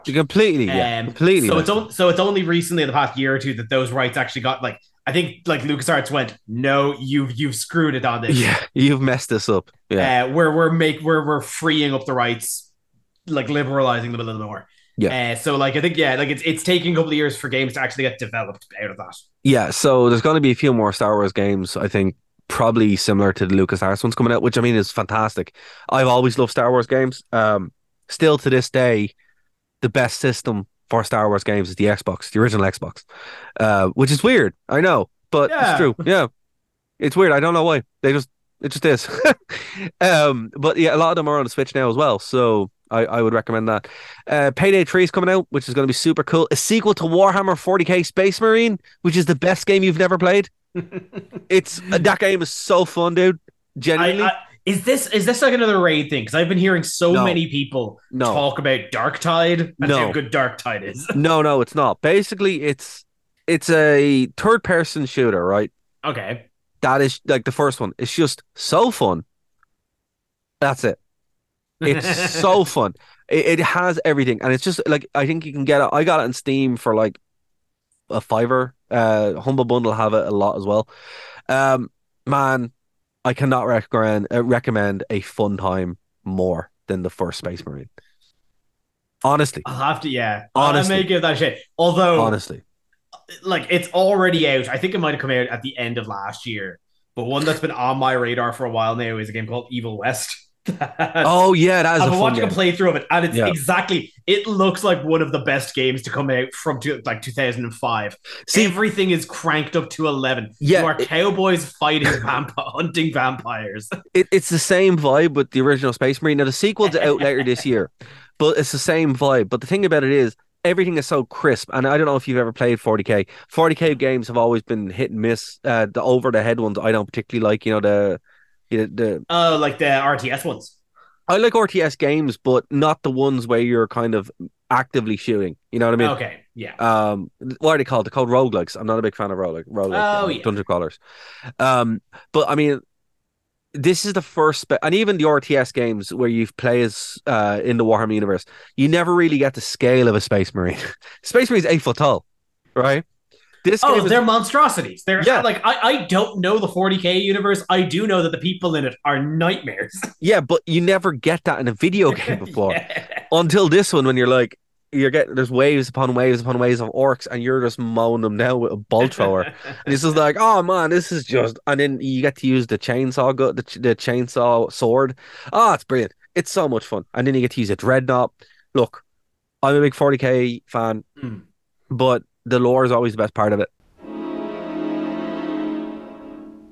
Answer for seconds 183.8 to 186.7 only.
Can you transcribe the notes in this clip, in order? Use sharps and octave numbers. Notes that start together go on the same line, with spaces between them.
F3 G#3 A3 C#4 D#4 E4